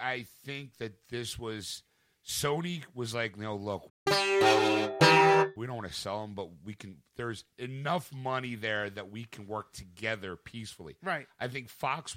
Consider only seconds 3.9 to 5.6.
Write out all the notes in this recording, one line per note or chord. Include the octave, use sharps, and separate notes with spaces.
G3 G4
G#2
D#3 E3 G3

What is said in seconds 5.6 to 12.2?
we don't want to sell them, but we can. There's enough money there that we can work together peacefully. Right. I think Fox